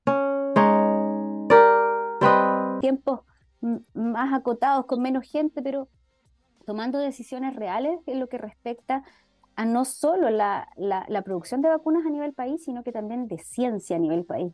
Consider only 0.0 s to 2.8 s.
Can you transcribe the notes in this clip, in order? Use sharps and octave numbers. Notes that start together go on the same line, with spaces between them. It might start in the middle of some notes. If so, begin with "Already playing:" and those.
C#4
G#3 D#4 C#5
G4 A#4 D5
G3 C4 B4 D#5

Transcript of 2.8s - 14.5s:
tiempos más acotados, con menos gente, pero tomando decisiones reales en lo que respecta a no solo la, la, producción de vacunas a nivel país, sino que también de ciencia a nivel país.